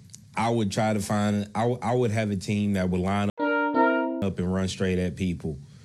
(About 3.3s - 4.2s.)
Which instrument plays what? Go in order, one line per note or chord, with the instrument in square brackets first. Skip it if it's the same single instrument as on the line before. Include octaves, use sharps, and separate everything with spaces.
[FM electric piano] D4 [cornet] A#4
[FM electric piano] C4 E4 [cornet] A#4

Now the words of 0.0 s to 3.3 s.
I would try to find, I, w- I would have a team that would line